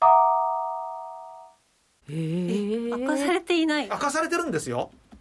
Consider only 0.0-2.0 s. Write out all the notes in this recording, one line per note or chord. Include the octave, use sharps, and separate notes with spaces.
E5 F#5 A#5 D6 D#6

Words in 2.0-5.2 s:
へえ明かされていない。明かされてるんですよ。